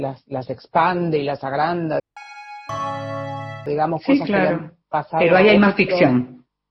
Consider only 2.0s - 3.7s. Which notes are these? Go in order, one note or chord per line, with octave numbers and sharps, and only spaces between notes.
G#5 F6 C#7
A2 D3 C#4 E5 C#6 A6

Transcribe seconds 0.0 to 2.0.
las, las expande y las agranda,